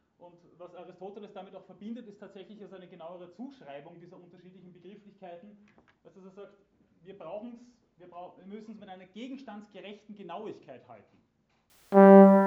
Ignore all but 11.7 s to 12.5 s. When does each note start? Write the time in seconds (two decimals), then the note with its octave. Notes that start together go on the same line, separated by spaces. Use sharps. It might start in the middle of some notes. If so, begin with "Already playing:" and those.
11.94 G3